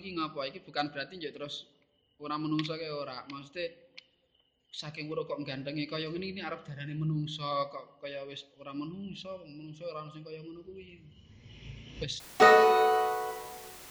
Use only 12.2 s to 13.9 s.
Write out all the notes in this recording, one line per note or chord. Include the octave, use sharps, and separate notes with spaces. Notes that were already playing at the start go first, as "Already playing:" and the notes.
F#4 A4 B4 D#5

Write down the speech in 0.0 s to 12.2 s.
iki ngapa? Iki bukan berarti njuk terus ora menungso kaya ora. Maksudnya saking weruh kok gandengi kaya ngene iki arep darane menungso kok kaya wis ora menungso, menungso ora sing kaya ngono kuwi. Wis